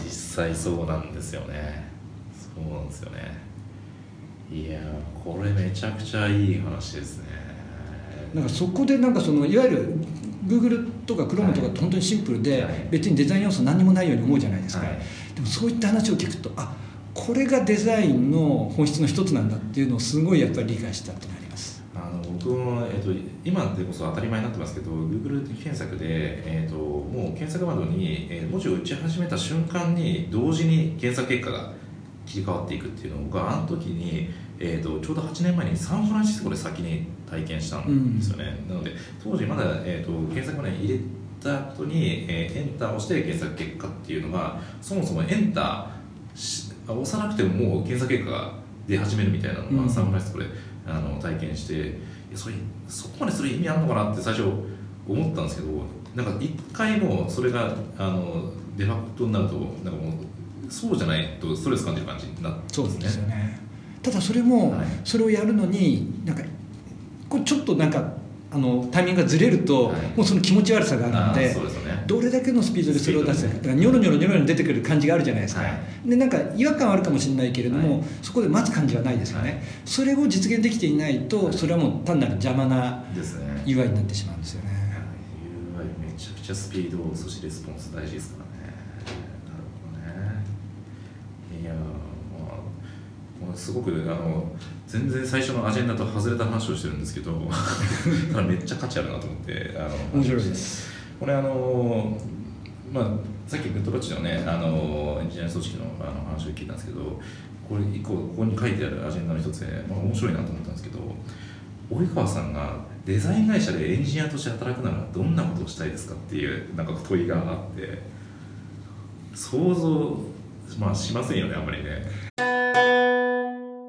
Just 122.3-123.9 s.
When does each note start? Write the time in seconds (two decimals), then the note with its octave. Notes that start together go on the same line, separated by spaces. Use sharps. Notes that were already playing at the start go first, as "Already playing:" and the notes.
122.38 B3
122.74 B3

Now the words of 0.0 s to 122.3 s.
実際そうなんですよね。そうなんですよねいやーこれめちゃくちゃいい話ですね。なんかそこでなんかそのいわゆる Google とか Chrome とかって本当にシンプルではい。別にデザイン要素何にもないように思うじゃないですか、はい。でもそういった話を聞くとあこれがデザインの本質の一つなんだっていうのをすごいやっぱり理解したってなります。あの僕も、えっと、今でこそ当たり前になってますけど Google 検索で、えっと、もう検索窓に、えー文字を打ち始めた瞬間に同時に検索結果が 切り替わっていくっていうのがあの時に、えっと、ちょうど8年前にサンフランシスコで先に体験したんですよね、なので当時まだ、えっと、検索窓に入れ た後に、えーエンターを押して検索結果っていうのがそもそもエンターし押さなくてももう検索結果が出始めるみたいなのが、うん。サンフランシスコであの体験していやそれそこまでする意味あるのかなって最初思ったんですけどなんか一回もうそれがあのデファクトになるとなんかもうそうじゃないとストレス感じる感じになってそうですよね。ただそれも、はい。それをやるのになんかこれちょっとなんかあのタイミングがずれると、はい。もうその気持ち悪さがあるのあでね。どれだけのスピードでそれを出すかだからニョロニョロニョロニョロ出てくる感じがあるじゃないですか、はい。でなんか違和感はあるかもしれないけれども、はい。そこで待つ感じはないですよね、はい。それを実現できていないとそれはもう単なる邪魔な UI になってしまうんですよね。UI めちゃくちゃスピードそしてレスポンス大事ですからね なるほどねいやーまあもうすごくあの全然最初のアジェンダと外れた話をしてるんですけどただめっちゃ価値あるなと思ってあの面白いです。これあのまあさっきグッドロッチのねあのエンジニア組織のあの話を聞いたんですけどこれ一個ここに書いてあるアジェンダの一つで、まあ、面白いなと思ったんですけど及川さんがデザイン会社でエンジニアとして働くならどんなことをしたいですかっていうなんか問いがあって想像まあしませんよねあんまりね